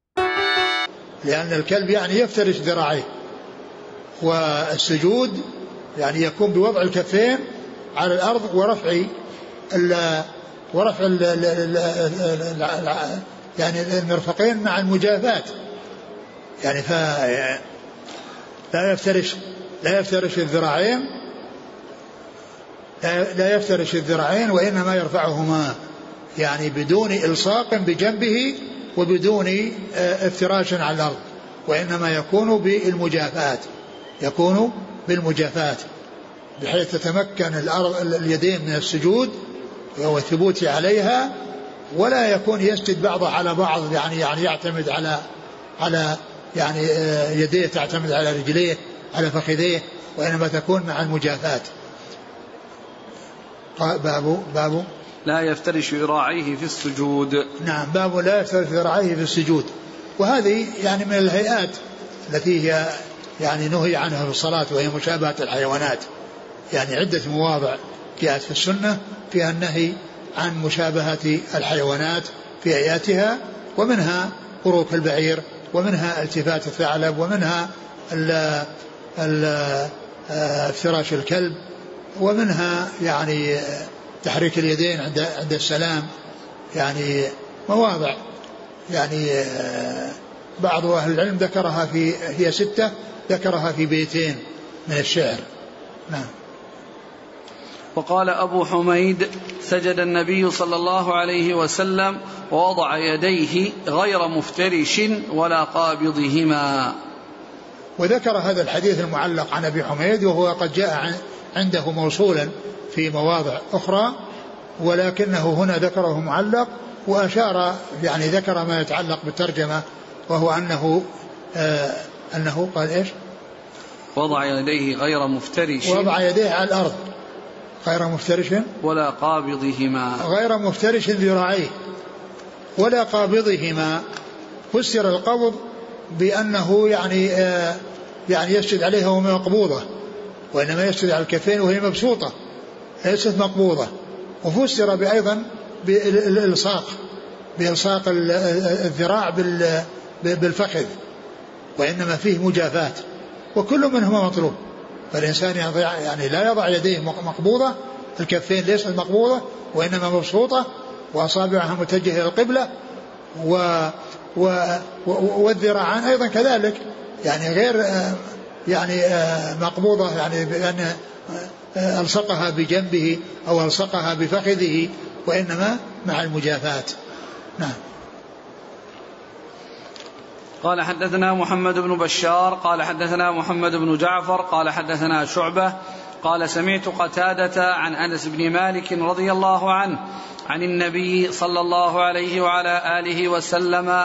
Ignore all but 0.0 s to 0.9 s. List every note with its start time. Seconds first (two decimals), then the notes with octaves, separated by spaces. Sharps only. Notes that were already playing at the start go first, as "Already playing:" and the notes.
0.17 E4 F#4 A4 D5 F#5
0.36 G4
0.56 F#4